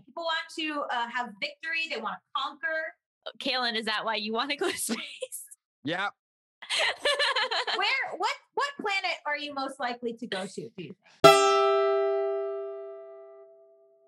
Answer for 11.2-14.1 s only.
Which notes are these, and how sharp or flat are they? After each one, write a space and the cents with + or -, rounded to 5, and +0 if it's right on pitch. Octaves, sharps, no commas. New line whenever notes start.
G4 +20 E5 +0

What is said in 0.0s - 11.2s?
People want to uh, have victory. They want to conquer. Kalen, is that why you want to go to space? Yeah. Where? What? What planet are you most likely to go to? Do you think?